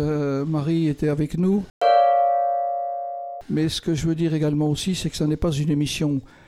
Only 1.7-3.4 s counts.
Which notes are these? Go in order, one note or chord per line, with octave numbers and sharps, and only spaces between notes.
A#4 C#5 D5 F5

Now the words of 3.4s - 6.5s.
Mais ce que je veux dire également aussi, c'est que ce n'est pas une émission